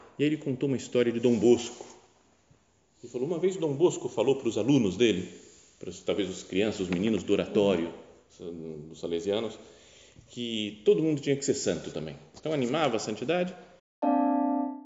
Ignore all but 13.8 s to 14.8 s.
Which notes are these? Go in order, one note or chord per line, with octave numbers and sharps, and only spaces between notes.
A#3 C4 D4 D5 F5 A5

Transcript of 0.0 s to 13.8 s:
e aí ele contou uma história de Dom Bosco. Ele falou: uma vez Dom Bosco falou para os alunos dele, para talvez os crianças, os meninos do oratório dos salesianos, que todo mundo tinha que ser santo também. Então animava a santidade